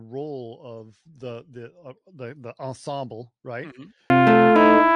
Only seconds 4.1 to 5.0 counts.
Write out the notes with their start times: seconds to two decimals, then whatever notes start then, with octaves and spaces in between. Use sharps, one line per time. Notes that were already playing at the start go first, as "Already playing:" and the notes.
Already playing: C3 F4
4.27 A3
4.56 D#4 E4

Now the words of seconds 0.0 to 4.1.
role of the the uh, the the ensemble right Mhm.